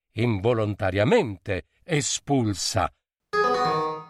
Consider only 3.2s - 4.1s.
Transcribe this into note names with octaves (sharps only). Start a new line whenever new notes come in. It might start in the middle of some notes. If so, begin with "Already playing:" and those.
G#4
B3
F#4
D#3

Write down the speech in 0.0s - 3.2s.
involontariamente espulsa.